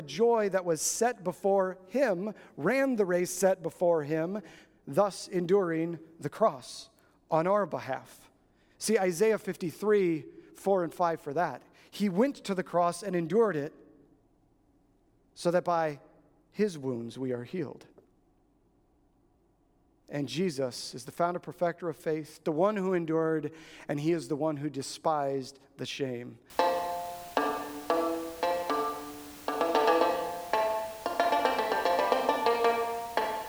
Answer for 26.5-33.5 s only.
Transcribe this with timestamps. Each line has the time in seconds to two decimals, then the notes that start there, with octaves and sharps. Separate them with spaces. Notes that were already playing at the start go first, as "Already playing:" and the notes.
26.59 F3
27.37 D3
27.90 E3
28.43 F3
28.70 D3
29.48 D3
29.61 E3
29.75 D3
29.87 E3
30.01 F3
30.53 A3
31.06 F4
31.20 F4
31.32 D4
31.45 C4
31.58 A3
31.72 G3
31.85 F3
31.99 G3
32.12 C4
32.29 D4
32.46 A#3
32.64 A#3
33.17 A3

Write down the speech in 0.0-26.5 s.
joy that was set before him, ran the race set before him, thus enduring the cross on our behalf. See, Isaiah 53, 4 and 5 for that. He went to the cross and endured it so that by his wounds we are healed. And Jesus is the founder, perfecter of faith, the one who endured, and he is the one who despised the shame.